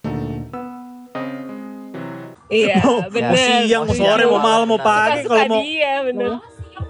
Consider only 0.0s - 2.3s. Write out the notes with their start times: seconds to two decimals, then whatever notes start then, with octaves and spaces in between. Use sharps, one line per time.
0.04 D2 A#2 D3 A3 D#4 A4
0.53 B3 E6
1.15 C#3 C4 D#5
1.49 G#3
1.94 C3 E3 F#3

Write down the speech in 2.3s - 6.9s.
Iya, Mau bener. siang, mau Oh, sore, iya. mau malam, mau pagi kalau mau dia, bener.